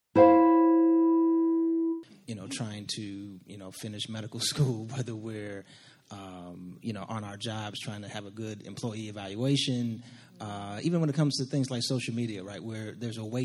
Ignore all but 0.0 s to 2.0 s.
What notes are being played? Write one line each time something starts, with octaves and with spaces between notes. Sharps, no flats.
E4 C5 C#5 F5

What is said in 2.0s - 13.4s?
you know, trying to, you know, finish medical school, whether we're, um, you know, on our jobs trying to have a good employee evaluation, uh, even when it comes to things like social media, right, where there's a way